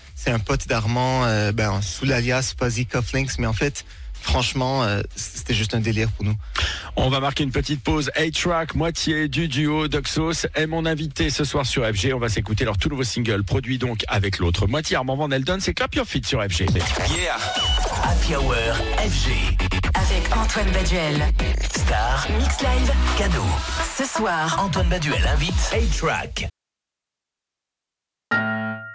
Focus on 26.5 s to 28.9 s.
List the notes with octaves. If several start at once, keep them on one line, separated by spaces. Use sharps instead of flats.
A2 F6 A#6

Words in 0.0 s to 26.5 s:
C'est un pote d'Armand, euh, ben, sous l'alias Fuzzy Cufflinks, mais en fait, franchement, euh, c'était juste un délire pour nous. On va marquer une petite pause. A-Track, moitié du duo Doxos est mon invité ce soir sur FG. On va s'écouter leur tout nouveau single, produit donc avec l'autre moitié. Armand Van Eldon, c'est Clap Your Feet sur FG. Yeah. Happy Hour FG. Avec Antoine Baduel. Star. Mix Live. Cadeau. Ce soir, Antoine Baduel invite A-Track.